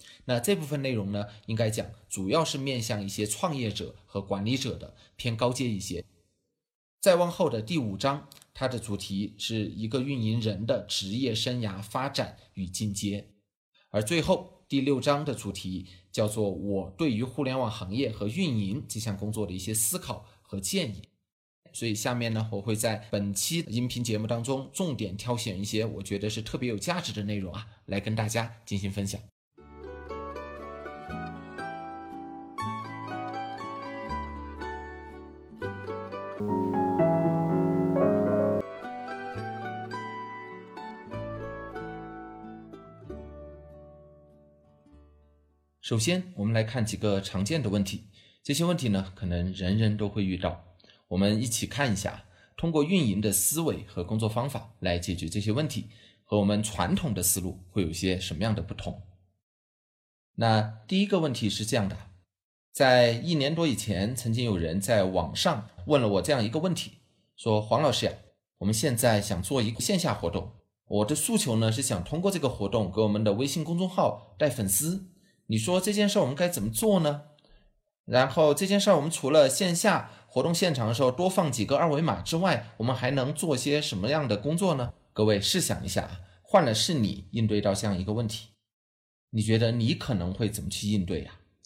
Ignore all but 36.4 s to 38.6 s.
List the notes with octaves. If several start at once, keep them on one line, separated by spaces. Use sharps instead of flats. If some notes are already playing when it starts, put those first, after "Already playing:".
Already playing: G#2
F#2 A#5
F#2 G#5
E3 E5
E3
F#2
F#2
C#5
G#2 D#5
G#2
D#5
C#5